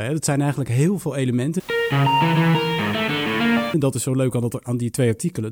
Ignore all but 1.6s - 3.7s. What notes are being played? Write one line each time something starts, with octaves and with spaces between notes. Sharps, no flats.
A#4
C#3
A#5
E3
E3
A#4
G#2
A3
D3
A2
A#3
D5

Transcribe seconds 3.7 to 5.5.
En dat is zo leuk aan, dat, aan die twee artikelen.